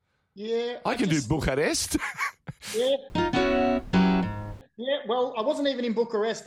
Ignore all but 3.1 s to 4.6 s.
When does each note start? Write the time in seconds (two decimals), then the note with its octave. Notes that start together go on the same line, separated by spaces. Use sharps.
3.15 D#4 F4
3.33 B3 C#4 E4 F#4 A#4 C#5
3.93 F#3 C#4 E4 G4 B4
4.23 G#2